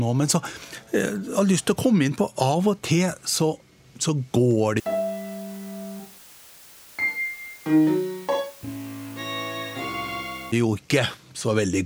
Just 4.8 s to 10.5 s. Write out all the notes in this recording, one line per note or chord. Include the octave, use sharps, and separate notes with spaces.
G3 E5
C7
D#3
F#3
C#5
A2 C#4
E3 C#5 A#6
C2 C3 F4 F5 C#6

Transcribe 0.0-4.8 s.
nå. Men så eh, jeg har lyst til å komme inn på av og til så, så går